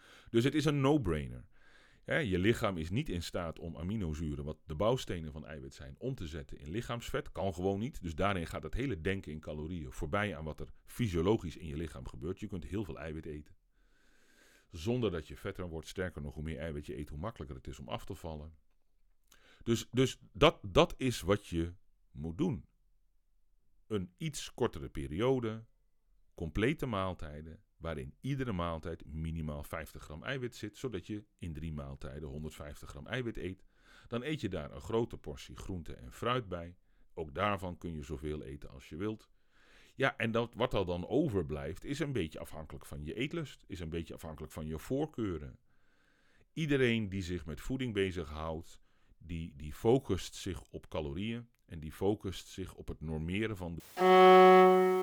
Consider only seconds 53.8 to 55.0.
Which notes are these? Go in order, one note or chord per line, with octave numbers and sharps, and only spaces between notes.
F#3